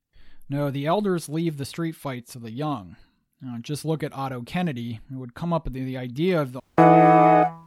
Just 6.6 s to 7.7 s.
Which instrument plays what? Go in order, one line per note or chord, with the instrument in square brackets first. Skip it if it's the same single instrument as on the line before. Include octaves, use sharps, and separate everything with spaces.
[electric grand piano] E3 [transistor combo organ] D#4 A4 D#5 [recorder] F#5